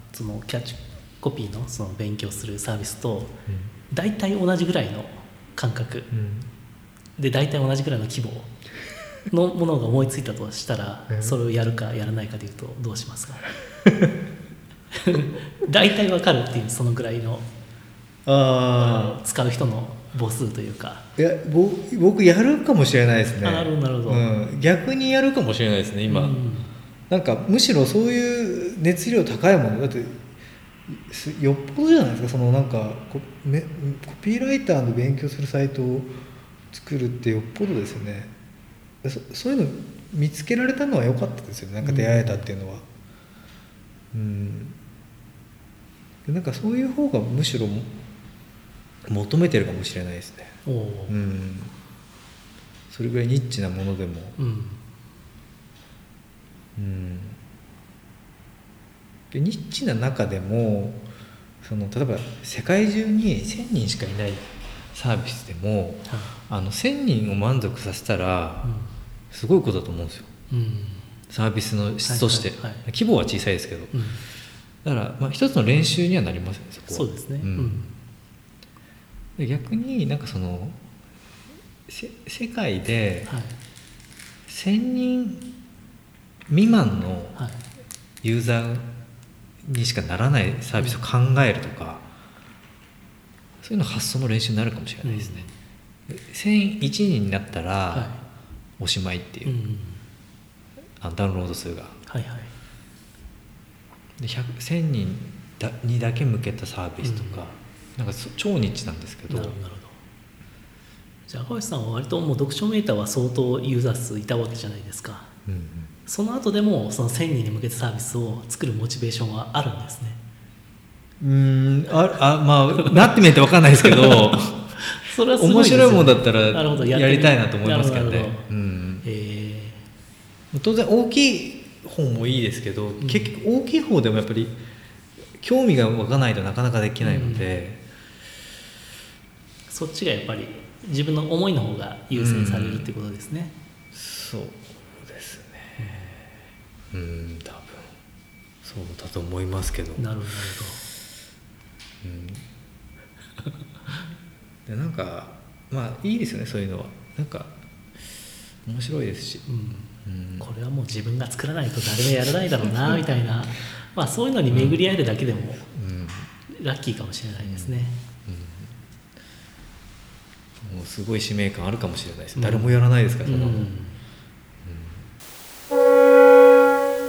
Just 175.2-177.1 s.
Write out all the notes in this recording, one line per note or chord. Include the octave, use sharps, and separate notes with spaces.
C#4 B4